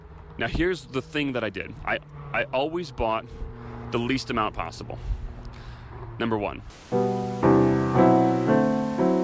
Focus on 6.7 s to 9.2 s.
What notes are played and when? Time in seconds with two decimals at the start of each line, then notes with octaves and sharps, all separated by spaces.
6.92 B2 G3 B3
7.43 E2 C3 E3 G3 D4
7.94 B2 F#3 C4 E4
8.46 D3 A3 C4
8.98 F#3 C4 E4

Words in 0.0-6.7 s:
now, here's the thing that I did. I I always bought the least amount possible. Number one.